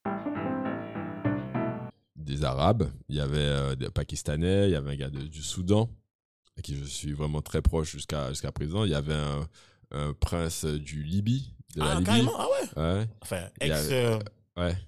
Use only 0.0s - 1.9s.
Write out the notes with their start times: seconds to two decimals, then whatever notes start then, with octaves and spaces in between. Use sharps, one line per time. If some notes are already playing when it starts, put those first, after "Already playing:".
0.05 A1 G3
0.25 D4
0.35 G2 E3
0.45 C4
0.65 A1
0.95 G2 E3
1.24 C2 D4
1.54 B2 A3 E4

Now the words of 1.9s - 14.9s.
des Arabes, il y avait euh, des Pakistanais, il y avait un gars de- du Soudan, à qui je suis vraiment très proche jusqu'à jusqu'à présent. Il y avait un, un prince du Libye, de la Ah, Libye. carrément, ah ouais? Ouais, Enfin, Il ex. avait- euh, ouais.